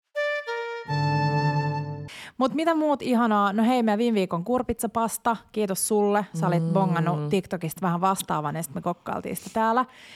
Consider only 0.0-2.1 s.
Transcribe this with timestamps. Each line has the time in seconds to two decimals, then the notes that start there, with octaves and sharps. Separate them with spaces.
0.15 D5
0.47 A#4
0.87 G#1 D3 A5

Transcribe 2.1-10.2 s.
Mutta mitä muut ihanaa? No hei, meidän viime viikon kurpitsapasta. Kiitos sulle. Sä olit mm. bongannut TikTokista vähän vastaavan ja sitten me kokkailtiin sitä täällä.